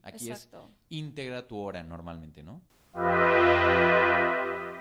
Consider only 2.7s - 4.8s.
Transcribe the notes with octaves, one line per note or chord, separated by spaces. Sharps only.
F2 F4 G4 B4 D#5 E5